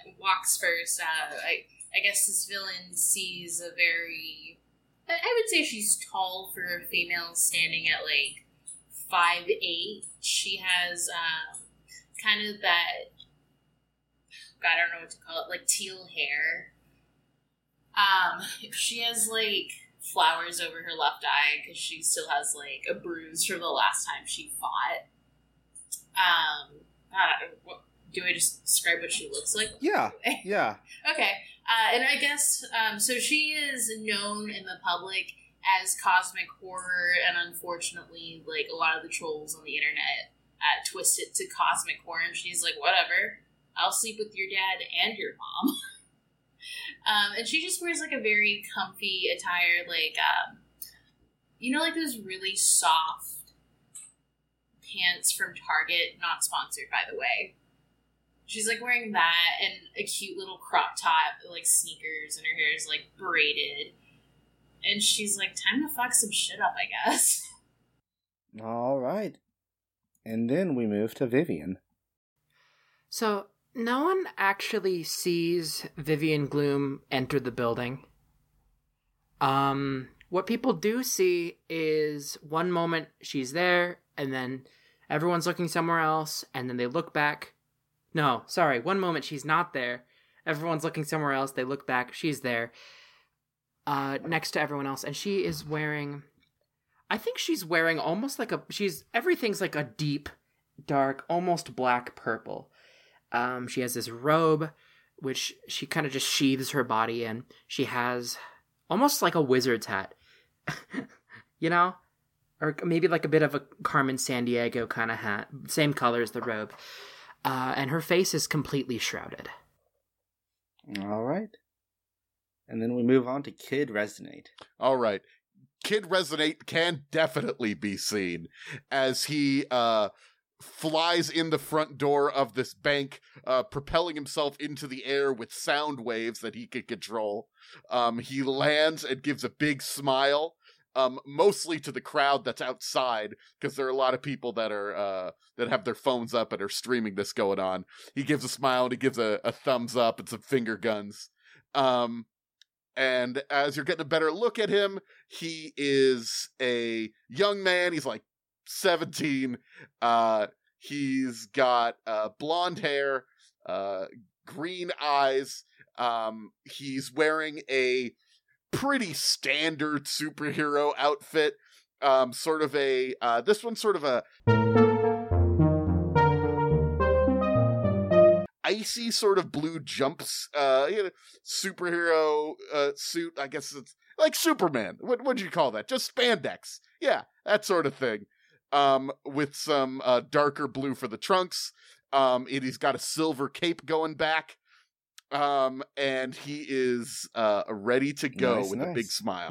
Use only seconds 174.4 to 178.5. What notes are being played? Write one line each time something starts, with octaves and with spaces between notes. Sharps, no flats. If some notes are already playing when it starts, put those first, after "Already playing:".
A2 A#4
A#3 A4
A#3
F2
D#3
F2
D3 A#4
D3
A#4
D#2
G3 C5
C4
D#5
A#2
G2 D5
F3 D#5